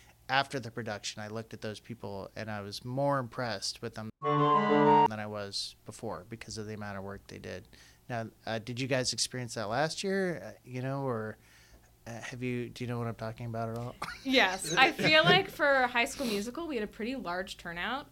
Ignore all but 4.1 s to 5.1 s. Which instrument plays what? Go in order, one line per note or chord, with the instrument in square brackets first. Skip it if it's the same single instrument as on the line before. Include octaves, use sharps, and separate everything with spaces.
[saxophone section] D3 [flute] C#6
[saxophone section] D3 [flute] C6
[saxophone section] G#3 [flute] B5
[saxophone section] D3
[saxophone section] D3 [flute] A#5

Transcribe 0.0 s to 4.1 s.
after the production, I looked at those people and I was more impressed with them